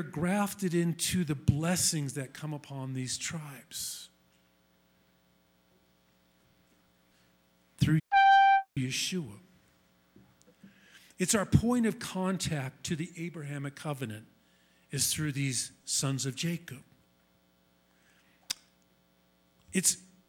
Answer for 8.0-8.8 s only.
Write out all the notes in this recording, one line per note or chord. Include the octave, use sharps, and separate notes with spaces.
G5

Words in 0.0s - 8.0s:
grafted into the blessings that come upon these tribes through